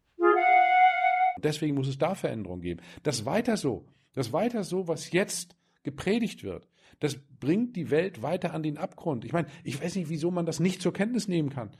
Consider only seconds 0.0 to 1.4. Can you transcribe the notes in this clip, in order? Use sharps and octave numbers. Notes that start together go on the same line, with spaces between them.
F4 G#4
F5 F#5